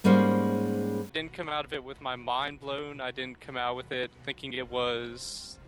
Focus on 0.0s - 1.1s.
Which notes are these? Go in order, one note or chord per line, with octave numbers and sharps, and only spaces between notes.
G#2 G3 G#3 A#3 C#4 C5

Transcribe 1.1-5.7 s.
didn't come out of it with my mind blown. I didn't come out with it thinking it was